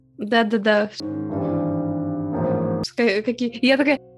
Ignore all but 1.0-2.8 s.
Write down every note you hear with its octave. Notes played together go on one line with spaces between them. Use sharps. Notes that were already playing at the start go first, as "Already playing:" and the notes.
Already playing: G#2 D#3 G#3 C#4
G#1 G2 E3 G3
A1 G#2 F3 A#3